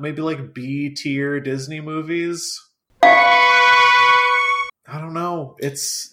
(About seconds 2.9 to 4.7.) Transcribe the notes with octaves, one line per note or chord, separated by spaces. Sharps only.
B4 F5 C#6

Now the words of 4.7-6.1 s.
I don't know. It's